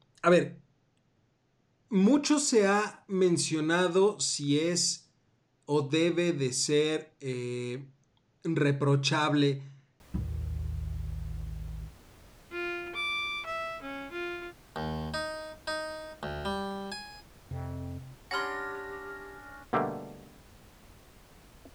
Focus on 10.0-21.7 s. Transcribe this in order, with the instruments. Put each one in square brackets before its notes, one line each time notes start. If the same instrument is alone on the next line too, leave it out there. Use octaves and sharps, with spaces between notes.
[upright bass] A1 D#2
[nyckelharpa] F4
D6
E5
C#4
F4
[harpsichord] D#2
D#4
D#4
D2
G3
G#5
[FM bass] F2 [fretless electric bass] C3
[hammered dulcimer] C#4 D4 [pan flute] G4 [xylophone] F#5 B5 C6 [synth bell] F6 A#6
[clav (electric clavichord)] B2 D3 G3 A3 A#3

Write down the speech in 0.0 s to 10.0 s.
a ver, mucho se ha mencionado si es o debe de ser eh, reprochable